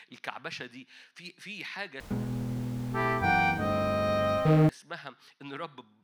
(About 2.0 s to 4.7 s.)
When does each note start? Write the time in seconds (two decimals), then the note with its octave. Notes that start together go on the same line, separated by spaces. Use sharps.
2.11 B2 G#3
2.94 E4 G4 A4
3.22 F#2 E3 A#3 F#5 G5
3.58 D2 G2 A3 C4 D#5
4.45 D#3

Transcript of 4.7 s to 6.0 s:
اسمها إن رب